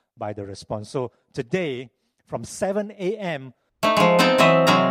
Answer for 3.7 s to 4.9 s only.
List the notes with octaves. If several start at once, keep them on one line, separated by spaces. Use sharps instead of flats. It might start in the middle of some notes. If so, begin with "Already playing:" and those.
A3 D#4
F3 G#3
B3 C4 D#4 G5 A5
E3 F#3 C4 D#5 E5
C3 F#3 G#3 C4 A#4 A#5